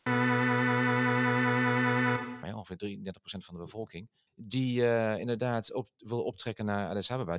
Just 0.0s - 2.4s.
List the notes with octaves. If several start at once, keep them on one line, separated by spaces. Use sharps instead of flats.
B2 B3 A4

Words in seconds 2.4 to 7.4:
Hè, ongeveer 33% van de bevolking. Die eh, inderdaad op, wil optrekken naar Addis Ababa.